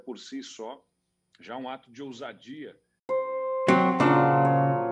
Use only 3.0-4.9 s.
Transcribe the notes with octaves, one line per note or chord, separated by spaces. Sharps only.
C5
F#3 C4
A#2 C#3 F3 F#3 D4
C#5